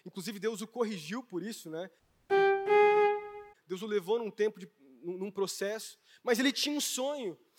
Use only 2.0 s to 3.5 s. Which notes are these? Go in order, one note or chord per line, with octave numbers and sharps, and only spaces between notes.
G4
G#4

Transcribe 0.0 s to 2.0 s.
Inclusive Deus o corrigiu por isso, né?